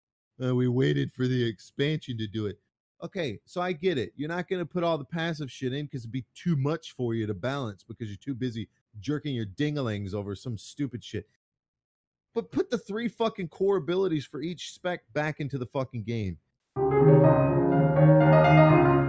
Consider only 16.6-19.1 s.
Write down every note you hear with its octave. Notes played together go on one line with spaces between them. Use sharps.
C#2 G4
G#4
C3 D#3
C#5
C#2 D#5
C#3 F3
D#2 F5
D#3 C#5
D#2 F5
D#5
D#3 F5
D#5
C#2 F4
F4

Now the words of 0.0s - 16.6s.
uh, we waited for the expansion to do it okay so i get it you're not going to put all the passive shit in because it'd be too much for you to balance because you're too busy jerking your dinglings over some stupid shit but put the three fucking core abilities for each spec back into the fucking game.